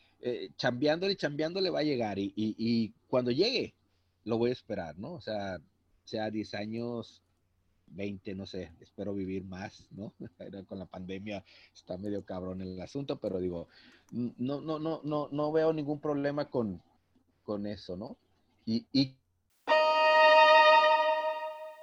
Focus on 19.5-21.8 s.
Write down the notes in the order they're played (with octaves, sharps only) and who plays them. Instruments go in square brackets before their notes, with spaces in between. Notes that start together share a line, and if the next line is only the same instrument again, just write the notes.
[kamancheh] D#5 A#5